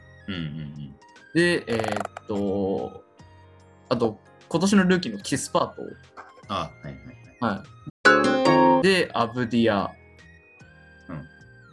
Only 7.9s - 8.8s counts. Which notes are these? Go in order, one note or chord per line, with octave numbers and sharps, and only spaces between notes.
D2 G#4 C5 C#5 E6 F#6
C4
F2 D#3 D#4 C#5 A#5